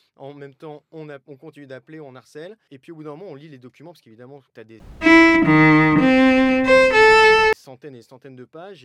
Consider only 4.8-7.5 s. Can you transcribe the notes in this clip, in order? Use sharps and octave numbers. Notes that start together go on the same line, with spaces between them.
E4
D#3
C4
C5
A4